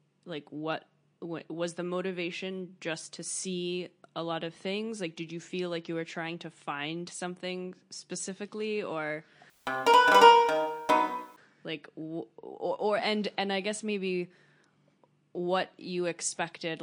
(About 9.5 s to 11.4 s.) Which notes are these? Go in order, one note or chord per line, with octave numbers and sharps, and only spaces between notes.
C3
A#4
B4
D#3
G3 B4
A#4
D#3
F#3 B3 D#4